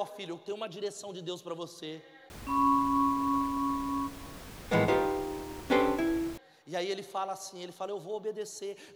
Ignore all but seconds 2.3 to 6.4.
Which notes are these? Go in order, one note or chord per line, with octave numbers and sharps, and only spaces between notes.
C#4 B5 C#6
A2 E3 F3 G#3 A#3 B3
D#4 F4 G4 B4
C#4 D4 G4 A4 B4 C5
E4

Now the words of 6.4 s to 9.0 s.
E aí ele fala assim, ele fala, eu vou obedecer.